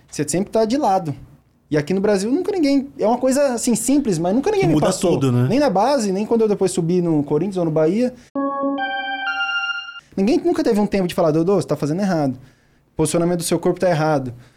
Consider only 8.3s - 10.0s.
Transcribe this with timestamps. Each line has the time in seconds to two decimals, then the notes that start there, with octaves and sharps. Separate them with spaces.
8.35 C#4
8.78 G5
9.27 F6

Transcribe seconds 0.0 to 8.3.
Você sempre tá de lado. E aqui no Brasil nunca ninguém. É uma coisa assim simples, mas nunca ninguém Que me muda passou. tudo, né? Nem na base, nem quando eu depois subi no Corinthians ou no Bahia.